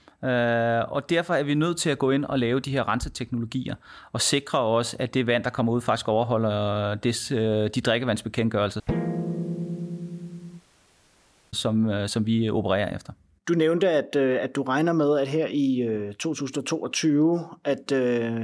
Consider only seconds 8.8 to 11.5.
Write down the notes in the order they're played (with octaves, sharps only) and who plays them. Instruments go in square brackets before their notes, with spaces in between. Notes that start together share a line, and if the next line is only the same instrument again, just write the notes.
[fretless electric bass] E3 F3 G#3 A#3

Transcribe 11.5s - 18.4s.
som, øh, som vi opererer efter. Du nævnte, at, øh, at du regner med, at her i 2022, at